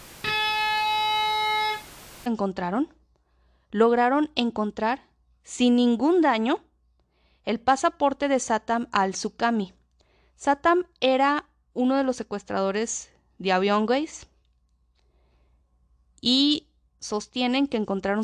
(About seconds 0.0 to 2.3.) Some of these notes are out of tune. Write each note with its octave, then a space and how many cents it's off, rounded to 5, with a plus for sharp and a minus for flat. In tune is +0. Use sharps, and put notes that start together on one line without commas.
A4 -45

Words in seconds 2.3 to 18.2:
encontraron, lograron encontrar, sin ningún daño, el pasaporte de Satam al-Sukami. Satam era uno de los secuestradores de avión, y sostienen que encontraron